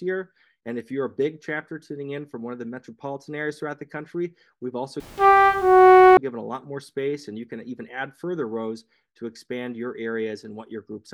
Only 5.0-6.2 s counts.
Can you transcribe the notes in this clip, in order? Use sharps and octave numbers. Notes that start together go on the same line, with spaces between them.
G4
F#4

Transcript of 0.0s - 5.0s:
year. And if you're a big chapter tuning in from one of the metropolitan areas throughout the country, we've also